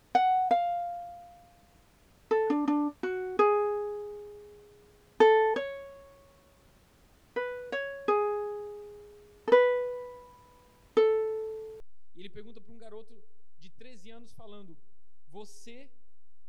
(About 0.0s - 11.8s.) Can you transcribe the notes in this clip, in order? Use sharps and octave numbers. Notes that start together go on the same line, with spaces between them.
F#5
F5
A4
D4
D4
F#4
G#4
A4
C#5
B4
C#5
G#4
A4
B4
A4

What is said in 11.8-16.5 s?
E ele pergunta para um garoto de 13 anos, falando: Você